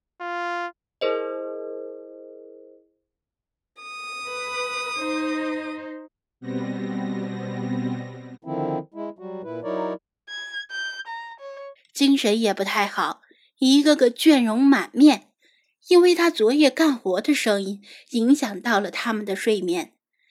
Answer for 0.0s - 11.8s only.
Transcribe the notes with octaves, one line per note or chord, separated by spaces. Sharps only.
F4
E4 G#4 A#4 C5 D#5
D#6
B4
D#4 C5
B2 G3 B3 C4 A#6
D3 D#3 F3 C4 E4
G#3 E4
F#3 G3 F#4
A#2 E4 B4
F#3 D#4 E4 A#4 C#5 D5
G#6
G6
A#5
C#5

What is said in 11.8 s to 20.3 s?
精神也不太好，一个个倦容满面，因为他昨夜干活的声音影响到了他们的睡眠。